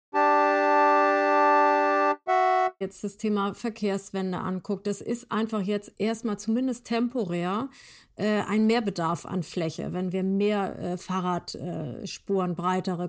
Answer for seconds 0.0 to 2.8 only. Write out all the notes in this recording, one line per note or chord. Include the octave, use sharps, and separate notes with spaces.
D4 G4 A5
F#4 E5 F#5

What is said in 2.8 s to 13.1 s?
jetzt das Thema Verkehrswende angucke, das ist einfach jetzt erstmal zumindest temporär äh, einen Mehrbedarf an Fläche, wenn wir mehr äh, Fahrradspuren, äh, breitere,